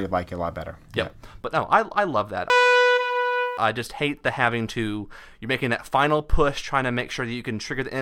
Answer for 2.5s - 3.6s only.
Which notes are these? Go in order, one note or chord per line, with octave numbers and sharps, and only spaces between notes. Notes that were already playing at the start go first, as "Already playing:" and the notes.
Already playing: B4
B4